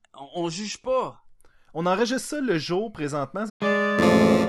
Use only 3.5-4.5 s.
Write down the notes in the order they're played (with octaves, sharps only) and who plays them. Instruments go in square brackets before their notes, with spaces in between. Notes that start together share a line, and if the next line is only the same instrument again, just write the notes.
[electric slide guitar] G#3 [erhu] D5
[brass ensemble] A1 [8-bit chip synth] F2 F3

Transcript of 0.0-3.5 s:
On, on juge pas. On enregistre ça le jour présentement.